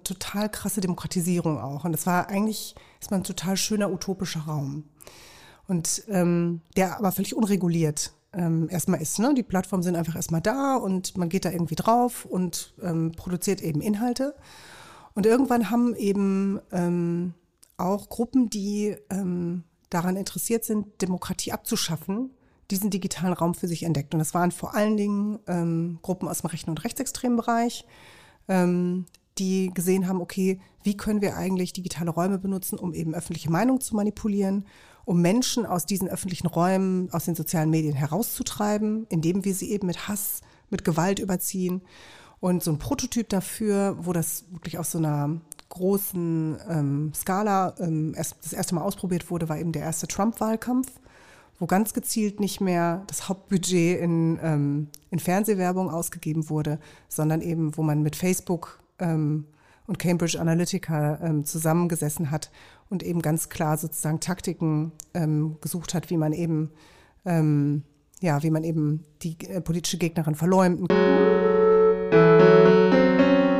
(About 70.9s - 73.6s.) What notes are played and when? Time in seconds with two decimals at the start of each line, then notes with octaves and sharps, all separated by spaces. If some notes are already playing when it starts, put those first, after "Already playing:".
Already playing: F#3 G#3
71.06 C#4
71.17 G#4
71.24 A4
71.41 A4
72.12 E3 A4
72.39 F#3
72.65 F#3
72.92 C4
73.19 C#4